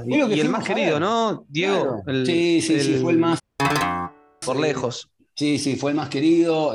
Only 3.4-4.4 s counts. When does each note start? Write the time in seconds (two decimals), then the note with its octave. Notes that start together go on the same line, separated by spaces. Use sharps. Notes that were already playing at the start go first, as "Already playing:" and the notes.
3.60 C#3
3.65 F2
3.70 D3
3.75 C3
3.81 F2